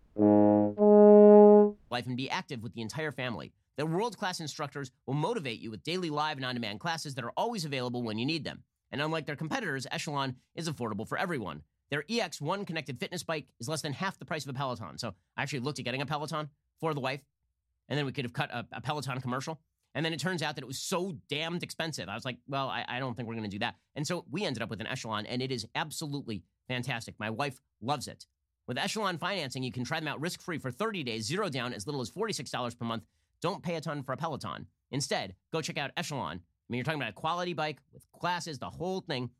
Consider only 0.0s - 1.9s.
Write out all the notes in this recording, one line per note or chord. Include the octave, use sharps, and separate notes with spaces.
G#2
G#3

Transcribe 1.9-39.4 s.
life and be active with the entire family. Their world class instructors will motivate you with daily live and on demand classes that are always available when you need them. And unlike their competitors, Echelon is affordable for everyone. Their EX1 connected fitness bike is less than half the price of a Peloton. So I actually looked at getting a Peloton for the wife, and then we could have cut a, a Peloton commercial. And then it turns out that it was so damned expensive. I was like, well, I, I don't think we're going to do that. And so we ended up with an Echelon, and it is absolutely fantastic. My wife loves it. With Echelon financing, you can try them out risk free for 30 days, zero down, as little as $46 per month. Don't pay a ton for a Peloton. Instead, go check out Echelon. I mean, you're talking about a quality bike with classes, the whole thing.